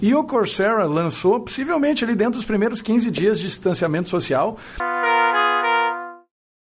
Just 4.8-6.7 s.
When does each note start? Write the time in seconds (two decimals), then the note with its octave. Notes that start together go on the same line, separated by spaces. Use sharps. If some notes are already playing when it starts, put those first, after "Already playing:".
Already playing: B3 F4
5.02 A#4
5.32 G#4
5.62 A#4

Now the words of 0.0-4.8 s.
E o Coursera lançou, possivelmente ali dentro dos primeiros 15 dias de distanciamento social,